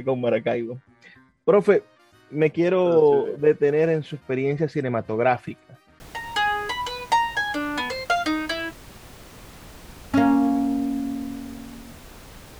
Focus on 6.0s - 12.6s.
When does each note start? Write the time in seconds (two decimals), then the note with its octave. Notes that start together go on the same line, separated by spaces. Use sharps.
6.15 A#5
6.36 G#4
6.69 B5
6.86 B4
7.12 A#5
7.37 G#5
7.54 D4
7.78 B3
7.90 C5
8.10 F5
8.26 D#4
8.49 E4
10.14 A#3 C#4